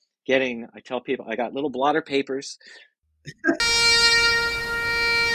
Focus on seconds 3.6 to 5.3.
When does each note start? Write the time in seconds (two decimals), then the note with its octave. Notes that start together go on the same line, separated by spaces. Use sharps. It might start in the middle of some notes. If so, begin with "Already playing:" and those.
Already playing: A#4
4.59 A#4